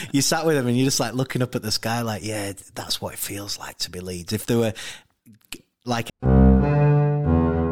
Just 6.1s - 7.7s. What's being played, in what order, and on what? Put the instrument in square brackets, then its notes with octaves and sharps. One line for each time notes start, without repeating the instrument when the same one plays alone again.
[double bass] C2
D3
E2